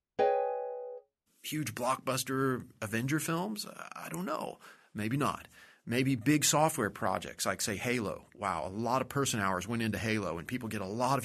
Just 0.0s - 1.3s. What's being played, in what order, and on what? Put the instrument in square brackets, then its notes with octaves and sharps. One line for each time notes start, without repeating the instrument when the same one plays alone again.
[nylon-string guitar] G#4 B4 C#5 D#5 G5 G#5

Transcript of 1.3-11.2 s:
huge blockbuster Avenger films? Uh, I don't know. Maybe not. Maybe big software projects like, say, Halo. Wow, a lot of person hours went into Halo, and people get a lot of